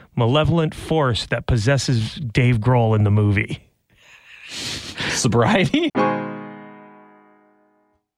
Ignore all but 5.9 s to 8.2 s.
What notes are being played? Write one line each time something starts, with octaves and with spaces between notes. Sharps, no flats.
B2 D#3 G#3 C5 G#5 C#6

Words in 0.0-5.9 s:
malevolent force that possesses Dave Grohl in the movie. Sobriety?